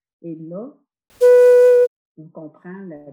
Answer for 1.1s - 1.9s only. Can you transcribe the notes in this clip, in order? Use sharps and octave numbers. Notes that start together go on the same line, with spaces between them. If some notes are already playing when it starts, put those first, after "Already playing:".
B4